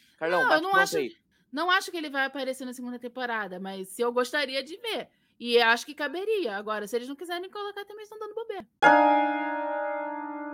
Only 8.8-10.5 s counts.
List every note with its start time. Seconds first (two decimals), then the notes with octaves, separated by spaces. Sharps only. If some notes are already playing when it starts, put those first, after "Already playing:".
8.82 D4 D#4 F5 G#5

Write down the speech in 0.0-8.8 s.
Carlão, não, eu não acho, aí. não acho que ele vai aparecer na segunda temporada, mas se eu gostaria de ver. E acho que caberia. Agora, se eles não quiserem colocar, também estão dando bobeira.